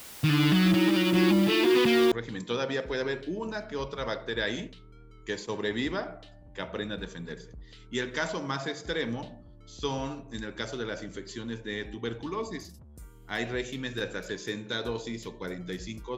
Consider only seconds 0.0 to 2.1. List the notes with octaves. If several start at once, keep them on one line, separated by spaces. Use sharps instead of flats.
D#3
D3 D#4
F#3 D#4
E4
F#3
G3
F#3 F4
F#3
G3
A3
A#3 F#4
B3
A#3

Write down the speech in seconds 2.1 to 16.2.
régimen. Todavía puede haber una que otra bacteria ahí que sobreviva, que aprenda a defenderse. Y el caso más extremo son en el caso de las infecciones de tuberculosis. Hay regímenes de hasta 60 dosis o 45